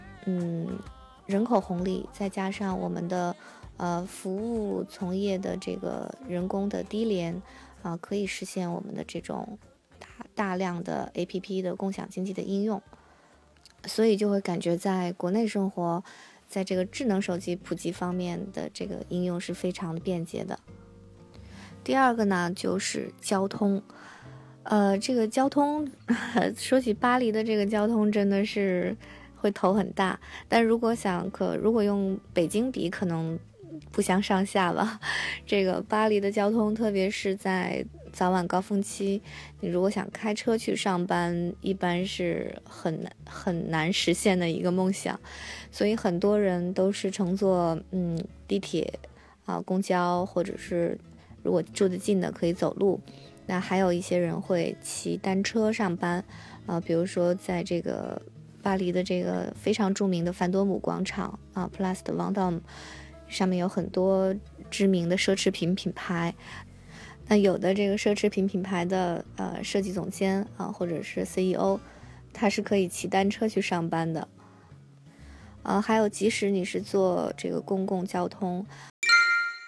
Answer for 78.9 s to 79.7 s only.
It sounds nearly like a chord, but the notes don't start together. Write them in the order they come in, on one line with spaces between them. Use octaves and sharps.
D7 A#6 F6 C7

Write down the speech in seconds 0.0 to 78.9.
嗯人口红利，再加上我们的呃服务从业的这个人工的低廉啊，可以实现我们的这种 大大量的 A P P 的共享经济的应用，所以就会感觉在国内生活，在这个智能手机普及方面的这个应用是非常便捷的。第二个呢，就是交通。呃，这个交通，说起巴黎的这个交通，真的是会头很大。但如果想可，如果用北京比，可能不相上下吧。这个巴黎的交通，特别是在早晚高峰期，你如果想开车去上班，一般是很难很难实现的一个梦想。所以很多人都是乘坐嗯地铁啊、公交，或者是如果住得近的可以走路。那还有一些人会骑单车上班，啊，比如说在这个 巴黎的这个非常著名的范多姆广场啊，Place de Vendôme，上面有很多知名的奢侈品品牌。那有的这个奢侈品品牌的呃设计总监啊，或者是 CEO，他是可以骑单车去上班的。呃，还有即使你是坐这个公共交通。